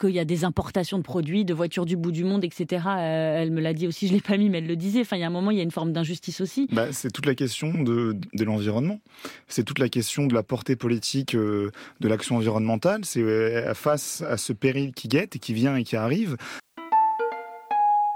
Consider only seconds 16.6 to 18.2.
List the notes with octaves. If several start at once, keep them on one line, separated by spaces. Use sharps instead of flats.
E4
A5
A#4
F5
G#5